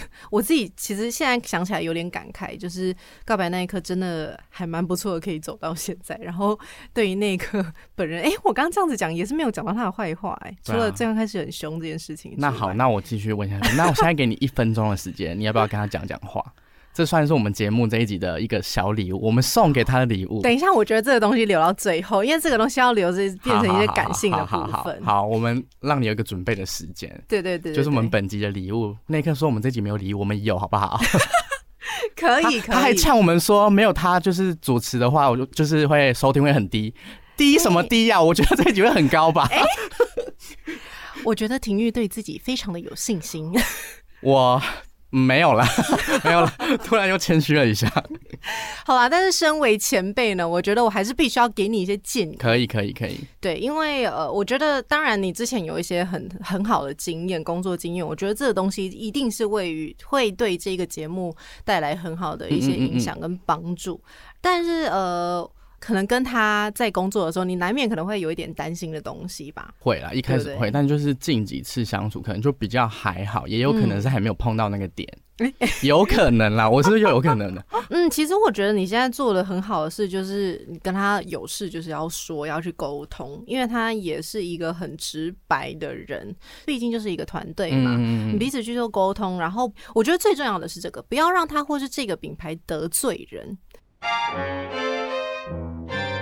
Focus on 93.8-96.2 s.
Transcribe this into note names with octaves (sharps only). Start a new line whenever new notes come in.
F5 G#5 A#5 D6
F#2 C#3 C#4
C4 A4 C5 D5 F5
C5 D#5
E2
G2 C#3 A#4 C5 G5 A6